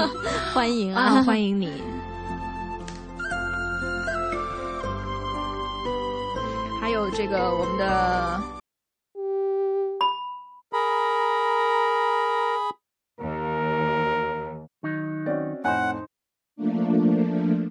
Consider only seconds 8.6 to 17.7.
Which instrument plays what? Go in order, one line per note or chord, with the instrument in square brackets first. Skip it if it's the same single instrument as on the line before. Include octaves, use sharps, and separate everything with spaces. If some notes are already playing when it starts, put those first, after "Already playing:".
[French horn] G4
[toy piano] B5
[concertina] G#4 B5 [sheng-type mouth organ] A#4 A#5
[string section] D#2 [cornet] A#4
[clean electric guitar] D#3 F#3 D#4
[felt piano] C4 C#4 F#4 [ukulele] D5 D#5
[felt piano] F2 A2 [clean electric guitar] D#4 C5 [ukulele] C#5 G#5 B5 [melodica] F#5
[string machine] F3 A3 A#3 D4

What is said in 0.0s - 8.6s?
欢迎 啊，欢迎你。还有这个我们的